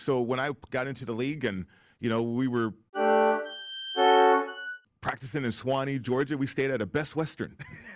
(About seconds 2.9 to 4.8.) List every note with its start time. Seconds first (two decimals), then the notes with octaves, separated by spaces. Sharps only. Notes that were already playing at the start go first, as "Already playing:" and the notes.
2.95 A3 D4 G4 F#6
3.45 G6
3.96 C#4 F#4 A4
4.48 F#6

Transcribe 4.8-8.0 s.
practicing in Suwanee, Georgia. We stayed at a Best Western,